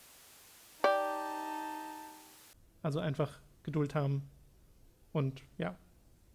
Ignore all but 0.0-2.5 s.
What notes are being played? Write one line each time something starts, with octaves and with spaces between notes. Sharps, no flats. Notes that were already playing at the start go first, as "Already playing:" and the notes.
D#4 G4 D5 A5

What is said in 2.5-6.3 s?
Also einfach Geduld haben und ja,